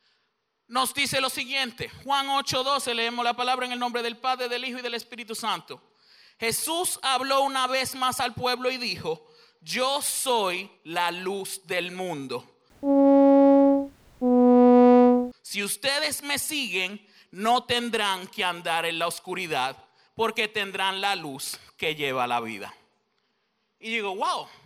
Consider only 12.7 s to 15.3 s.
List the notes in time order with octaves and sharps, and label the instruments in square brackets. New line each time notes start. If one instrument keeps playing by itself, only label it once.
[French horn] C#4
B3